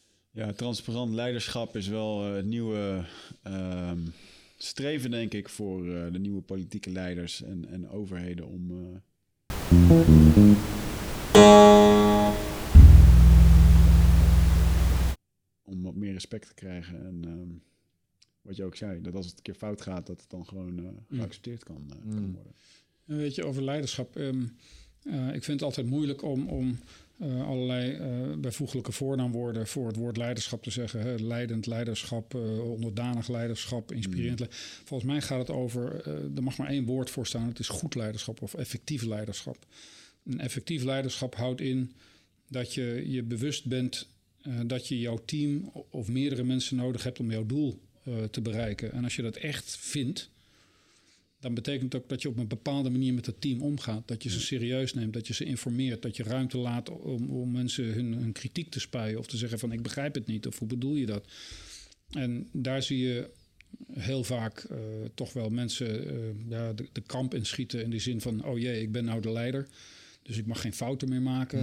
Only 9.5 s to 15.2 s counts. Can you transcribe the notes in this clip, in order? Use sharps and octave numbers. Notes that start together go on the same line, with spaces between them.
F2
E3
D#2
G#2
G#2
B1 E2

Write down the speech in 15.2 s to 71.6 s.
om wat meer respect te krijgen. En um, wat je ook zei, dat als het een keer fout gaat, dat het dan gewoon uh, geaccepteerd kan, kan, worden. En weet je, over leiderschap. Um, uh, ik vind het altijd moeilijk om, om allerlei bijvoeglijke voornaamwoorden voor het woord leiderschap te zeggen. Hè? Leidend leiderschap, onderdanig leiderschap, inspirerend. Mm. Volgens mij gaat het over, er mag maar één woord voor staan. Het is goed leiderschap of effectief leiderschap. Een effectief leiderschap houdt in dat je je bewust bent uh, dat je jouw team of meerdere mensen nodig hebt om jouw doel uh, te bereiken. En als je dat echt vindt, dan betekent ook dat je op een bepaalde manier met het team omgaat. Dat je ze serieus neemt, dat je ze informeert, dat je ruimte laat om, om mensen hun, hun kritiek te spuien of te zeggen van ik begrijp het niet of hoe bedoel je dat. En daar zie je heel vaak uh, toch wel mensen uh, ja, de, de kamp inschieten in de zin van oh jee, ik ben nou de leider. Dus ik mag geen fouten meer maken.